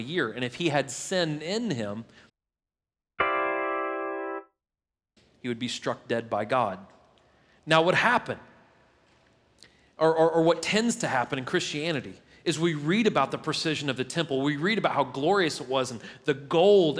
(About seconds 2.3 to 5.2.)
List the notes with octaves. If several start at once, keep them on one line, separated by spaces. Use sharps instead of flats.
E4 G4 C5 D5 F5